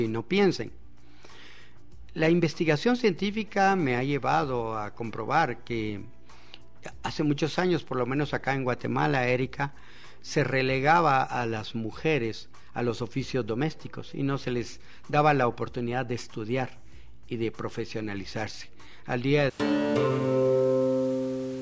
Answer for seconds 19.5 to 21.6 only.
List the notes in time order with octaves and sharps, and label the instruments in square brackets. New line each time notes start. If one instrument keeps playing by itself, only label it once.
[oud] D2 D3
C3